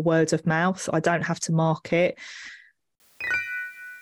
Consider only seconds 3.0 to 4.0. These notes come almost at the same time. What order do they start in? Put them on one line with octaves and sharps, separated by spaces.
D#7 B6 A#6 F#6 D7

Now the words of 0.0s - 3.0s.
word of mouth, I don't have to market,